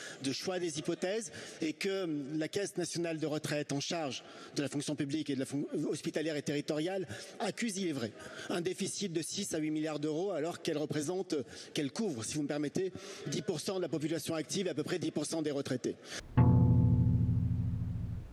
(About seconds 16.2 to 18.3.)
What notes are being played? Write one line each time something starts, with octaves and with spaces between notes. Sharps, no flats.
A1 F2 B2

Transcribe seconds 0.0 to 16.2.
de choix des hypothèses et que la Caisse nationale de retraite en charge de la fonction publique et de la hospitalière et territoriale accuse il est vrai, un déficit de 6 à 8 milliards d'euros alors qu'elle représente, qu'elle couvre, si vous me permettez, 10% de la population active et à peu près 10% des retraités.